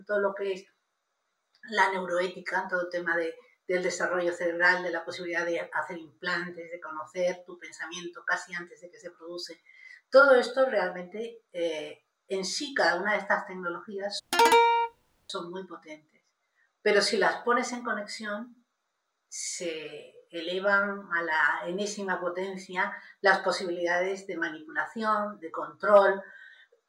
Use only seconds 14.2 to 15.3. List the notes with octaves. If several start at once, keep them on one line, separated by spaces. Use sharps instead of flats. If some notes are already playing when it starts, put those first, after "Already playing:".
F4
A#4
E4
A#4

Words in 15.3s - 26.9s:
son muy potentes. Pero si las pones en conexión, se elevan a la enésima potencia las posibilidades de manipulación, de control,